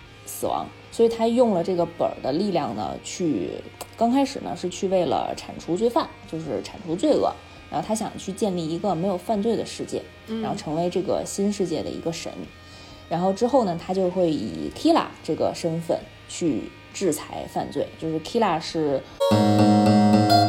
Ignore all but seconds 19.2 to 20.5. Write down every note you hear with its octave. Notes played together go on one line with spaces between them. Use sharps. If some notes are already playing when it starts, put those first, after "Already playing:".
Already playing: A#4 C#5
G#2
G#2
G#2
G#2
F5